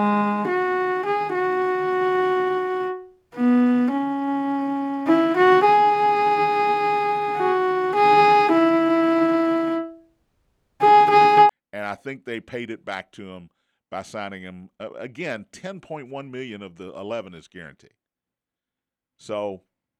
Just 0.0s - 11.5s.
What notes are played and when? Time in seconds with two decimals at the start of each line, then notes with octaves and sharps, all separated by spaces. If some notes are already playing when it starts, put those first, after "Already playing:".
Already playing: G#3
0.48 F#4
1.06 G#4
1.35 F#4
3.36 B3
3.93 C#4
5.07 E4
5.37 F#4
5.66 G#4
7.38 F#4
7.95 G#4
8.52 E4
10.82 G#4
11.10 G#4